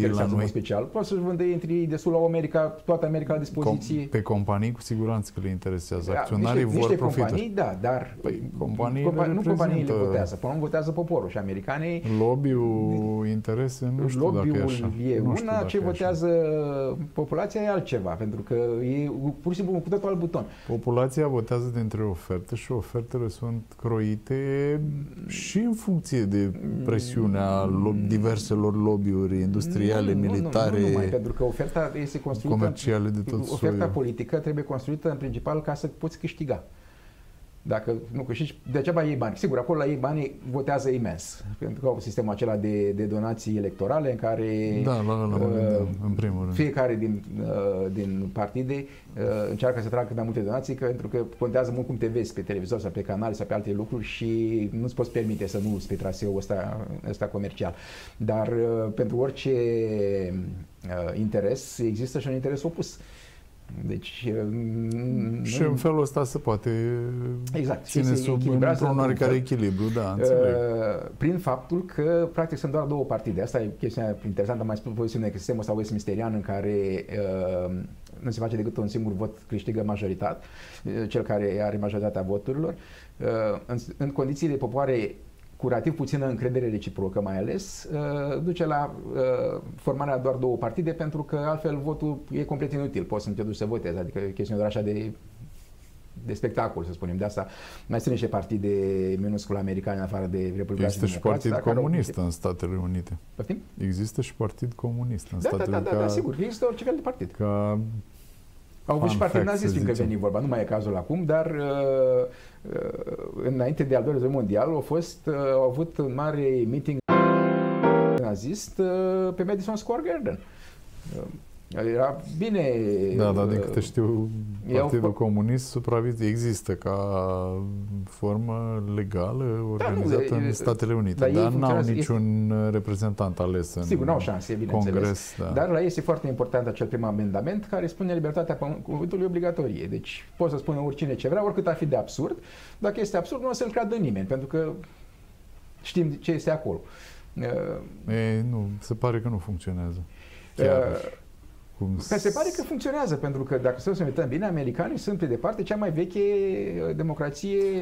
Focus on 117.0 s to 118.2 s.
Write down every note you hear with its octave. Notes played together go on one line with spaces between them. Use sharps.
E3 G3 C4 F4 C5
E3 A#3 C#4 G4 A#4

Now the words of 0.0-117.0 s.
la interesează în mod noi, special. Poți să-și vândă între ei destul la America, toată America la dispoziție. com- pe companii cu siguranță că le interesează. Da, Acționarii niște, vor niște profituri. companii, da, dar Păi, companiile compa- nu reprezintă- companiile votează, până nu votează poporul și americanii Lobby-ul interese, nu știu dacă e lobby-ul așa. e Nu știu una, dacă ce e așa. votează populația e altceva, pentru că e pur și simplu cu totul alt buton. Populația votează dintre oferte și ofertele sunt croite și în funcție de presiunea lo- diverselor lobby-uri industriale, Nu, nu, nu, militare, Nu, nu, numai, pentru că oferta este construită comerciale de tot Oferta soiul. politică trebuie construită în principal ca să poți câștiga. Dacă nu câștigi, degeaba iei bani. Sigur, acolo la ei banii votează imens. Pentru că au sistemul acela de, de donații electorale în care Da, la, la, la, uh, în primul rând. fiecare din, uh, din partide uh, încearcă să tragă cât mai multe donații că, pentru că contează mult cum te vezi pe televizor sau pe canale sau pe alte lucruri și nu-ți poți permite să nu pe traseul ăsta, ăsta comercial. Dar uh, pentru orice uh, interes există și un interes opus. Deci, uh, Și în felul ăsta se poate Exact, și ține se sub echilibrează într-un într-un oarecare fel. echilibru, da, înțeleg. Uh, prin faptul că practic sunt doar două partide. Asta e chestiunea interesantă, am mai spus pozițiune că sistemul ăsta westminsterian în care uh, nu se face decât un singur vot câștigă majoritate, uh, cel care are majoritatea voturilor. Uh, în, în condițiile de popoare cu relativ puțină încredere reciprocă mai ales, uh, duce la uh, formarea doar două partide pentru că altfel votul e complet inutil, poți să nu te duci să votezi, adică e chestiune doar așa de de spectacol, să spunem, de asta mai sunt niște partide minuscule americane în afară de Republica Există și partid comunist în Statele Unite. Poftim? Există și partid comunist în Da, da, Statele da, Unite. da, da, ca- sigur, există orice fel de partid. Ca Au avut și Fun partid fact, nazist, să fiindcă zicem. veni vorba, nu mai e cazul acum, dar uh, uh, înainte de al doilea război mondial au fost, uh, au avut un mare meeting